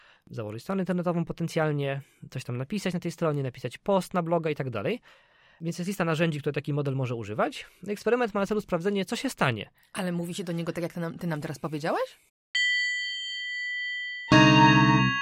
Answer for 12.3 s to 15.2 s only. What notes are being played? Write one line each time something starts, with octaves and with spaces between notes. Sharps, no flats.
B6 G7
C2 D3 A3 D#4 A#5 C#6 G#6 F7